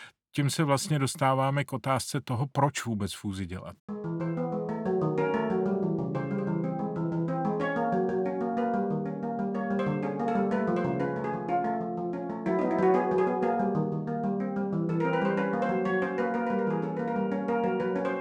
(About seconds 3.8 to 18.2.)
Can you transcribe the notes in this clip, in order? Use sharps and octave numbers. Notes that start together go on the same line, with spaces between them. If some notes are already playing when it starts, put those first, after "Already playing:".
G#3
E3
E3 C5
B3
G#3
A3
F#3
D#3
C#4 A#4
A3
F#3
G3
E3
C#3
C#3 C5
G3
C5
E3
C4
G#3
E3
E3
C4
G#3
C#4 C#5
A#3
F#3
F#3
C#4
A#3
A#3 B4
G3
D#3
C#4
A#3
G3
A#3 C#5
G3
C5
D3
C#4 G#4
A#3
A4
G3
A3 B4
F3
C5
C#3
C#4 B4
A3
G#4
F3
C#4 F4
A3
F3
F3
C#4
A3
F#3 E4
B3 D#4
E4
F#3 F#4
B3 G#4
F#3
G#4
B3
A#3 G#4
G3
D#3
D#3
A#3
G3
C4
G3
E3
E3 A4
C4 A#4
B4
G3 C5
C#4 B4
A#3
C5
F#3
F#3 C#5
C#4 C5
A#3 B4
A#3 A#4
G3 B4
A#4
E3 G#4
C#4 A4
A#3 B4
A#4
G3
C#4
A#3 A#4
F#3 A#4
F#3 B4
C#4
C5